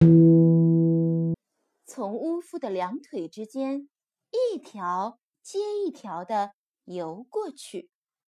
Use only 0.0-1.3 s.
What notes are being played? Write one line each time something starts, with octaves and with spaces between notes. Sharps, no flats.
E3